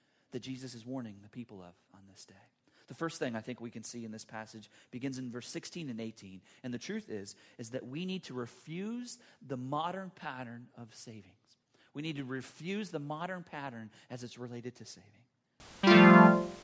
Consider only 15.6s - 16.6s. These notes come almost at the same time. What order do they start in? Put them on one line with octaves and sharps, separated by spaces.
G3 F4 A3 F3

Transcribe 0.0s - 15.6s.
that Jesus is warning the people of on this day. The first thing I think we can see in this passage begins in verse 16 and 18. And the truth is is that we need to refuse the modern pattern of savings. We need to refuse the modern pattern as it's related to saving.